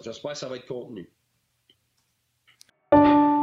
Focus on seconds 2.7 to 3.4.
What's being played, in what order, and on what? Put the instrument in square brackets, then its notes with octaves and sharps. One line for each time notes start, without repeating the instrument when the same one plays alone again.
[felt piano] D4 D5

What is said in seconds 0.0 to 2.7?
J'espère que ça va être contenu.